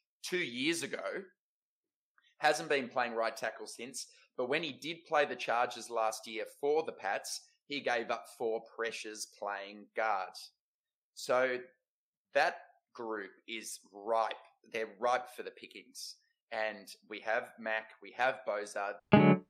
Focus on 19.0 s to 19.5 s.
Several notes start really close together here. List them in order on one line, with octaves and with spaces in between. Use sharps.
G#3 D3 F#3